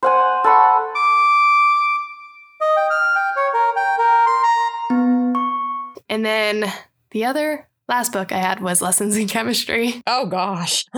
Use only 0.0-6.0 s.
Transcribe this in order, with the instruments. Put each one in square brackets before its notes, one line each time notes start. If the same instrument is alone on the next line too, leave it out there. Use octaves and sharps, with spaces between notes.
[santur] C5 F#5 G#5
A4 F#5 B5 C#6
[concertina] D6
D#5
G5
F6
G5
C#5
A#4
G5
A#4
C6
A#5
[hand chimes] B3
C#6